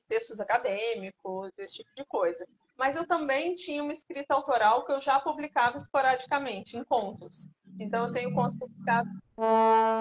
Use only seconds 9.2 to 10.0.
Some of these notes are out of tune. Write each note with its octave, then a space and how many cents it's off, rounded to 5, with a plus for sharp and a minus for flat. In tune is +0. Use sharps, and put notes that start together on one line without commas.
A3 +25